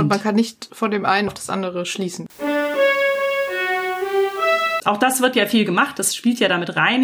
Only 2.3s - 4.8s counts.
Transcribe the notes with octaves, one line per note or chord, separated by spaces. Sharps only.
D4
C#5
C#5
F#4
G4
E5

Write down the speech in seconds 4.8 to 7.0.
Auch das wird ja viel gemacht, das spielt ja damit rein.